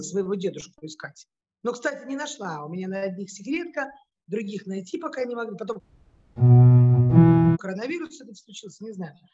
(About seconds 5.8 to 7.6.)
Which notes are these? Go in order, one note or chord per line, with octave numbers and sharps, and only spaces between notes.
B2
E3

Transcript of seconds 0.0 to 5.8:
своего дедушку искать. Но, кстати, не нашла. У меня на одних секретка, других найти пока не могу. Потом